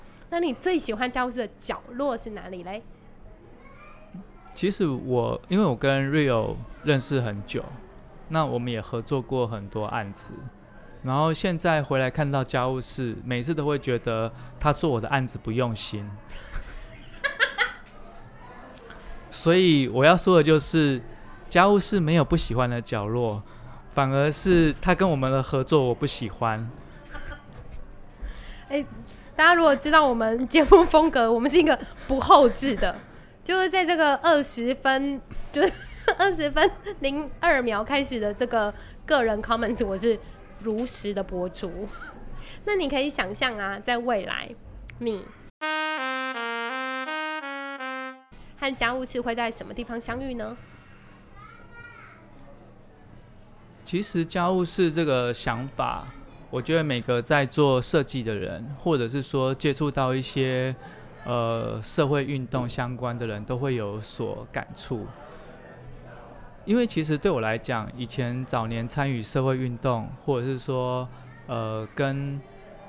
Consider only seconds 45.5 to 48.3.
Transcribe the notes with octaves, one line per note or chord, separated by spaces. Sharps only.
D#4
C4
A#3
C4
D#4
C#4
C4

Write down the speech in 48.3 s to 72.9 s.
和家务事会在什么地方相遇呢？其实家务事这个想法，我觉得每个在做设计的人，或者是说接触到一些呃社会运动相关的人，都会有所感触。因为其实对我来讲，以前早年参与社会运动，或者是说呃跟